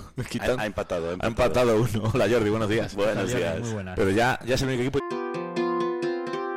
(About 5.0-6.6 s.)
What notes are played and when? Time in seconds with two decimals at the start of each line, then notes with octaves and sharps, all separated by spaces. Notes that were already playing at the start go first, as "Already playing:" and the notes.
Already playing: F4
5.10 B3 G4
5.34 F3
5.56 B3 F4
5.80 B3
6.02 C4 F4
6.27 C4
6.33 G4